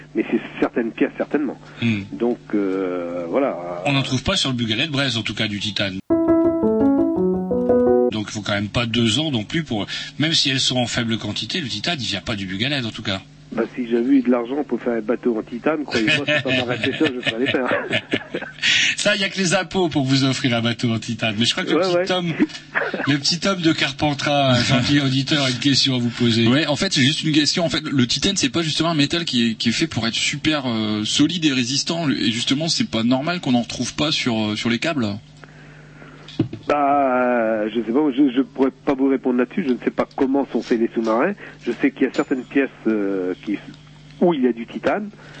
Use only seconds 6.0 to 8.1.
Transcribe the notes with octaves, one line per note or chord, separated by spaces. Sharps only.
E4
E4
E4
A3
C#4
E4
F#3
F#4
B3
B3
F#4